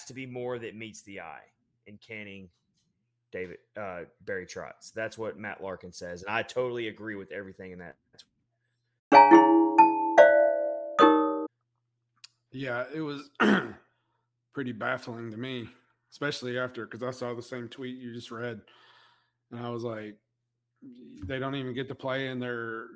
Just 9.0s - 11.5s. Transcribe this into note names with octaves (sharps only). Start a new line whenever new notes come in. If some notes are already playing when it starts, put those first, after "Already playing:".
D4 G#4 C#5 F5 G#5 A#5
E4 G#4 C6
A5
C5 D5 E5 F5
D#4 G4 A#4 C#5 D#6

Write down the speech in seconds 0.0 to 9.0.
to be more that meets the eye in canning David uh, Barry Trotz. That's what Matt Larkin says, and I totally agree with everything in that.